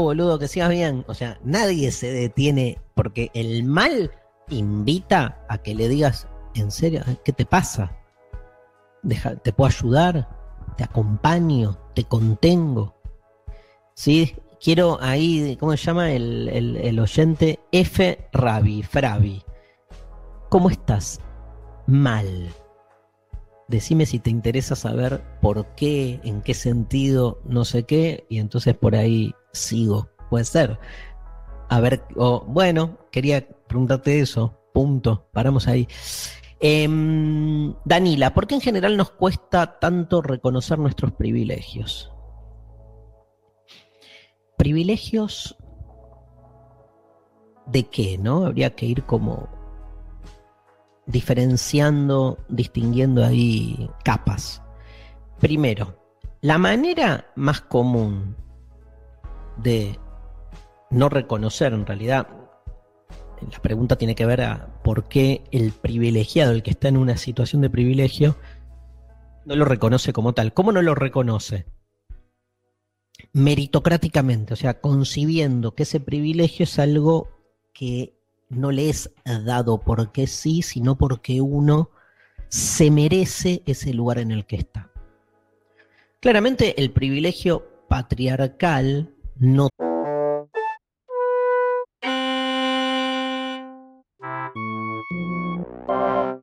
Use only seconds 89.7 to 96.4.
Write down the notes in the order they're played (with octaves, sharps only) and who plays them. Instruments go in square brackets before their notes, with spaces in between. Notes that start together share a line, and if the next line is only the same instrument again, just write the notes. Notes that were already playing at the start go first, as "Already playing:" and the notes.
[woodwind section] E2
D3
A5
[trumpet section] B4
[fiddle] C4 F#6
[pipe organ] C3 E4
[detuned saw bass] A2 [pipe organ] C#6
[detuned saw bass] B1 [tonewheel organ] F3
[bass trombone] C3 [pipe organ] G3 [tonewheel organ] D5 F5 C6